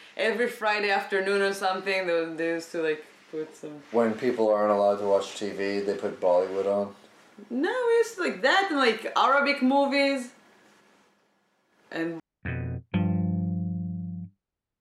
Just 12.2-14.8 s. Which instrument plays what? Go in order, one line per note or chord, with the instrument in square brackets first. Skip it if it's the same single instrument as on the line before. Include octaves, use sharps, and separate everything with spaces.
[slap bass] F2 B2
[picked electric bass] G2 [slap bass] F3